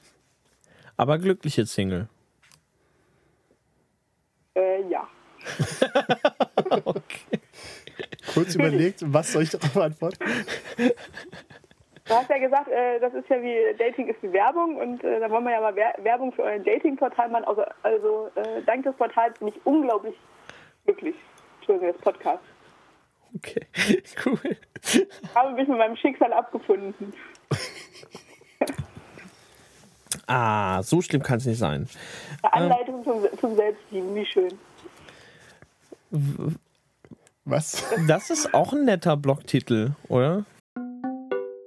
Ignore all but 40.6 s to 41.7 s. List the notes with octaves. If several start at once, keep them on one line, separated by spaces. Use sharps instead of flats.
B3
C4
G4 B4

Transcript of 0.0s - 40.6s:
aber glückliche Single. Äh, ja. Kurz überlegt, was soll ich darauf antworten? Du hast ja gesagt, äh, das ist ja wie Dating ist wie Werbung und äh, da wollen wir ja mal Wer Werbung für euer Dating-Portal machen. Also, also äh, dank des Portals bin ich unglaublich glücklich. Entschuldigung, das Podcast. Okay, cool. Habe mich mit meinem Schicksal abgefunden. Ah, so schlimm kann es nicht sein. Eine Anleitung zum, zum Selbstlieben, wie schön. Was? Das ist auch ein netter Blogtitel, oder?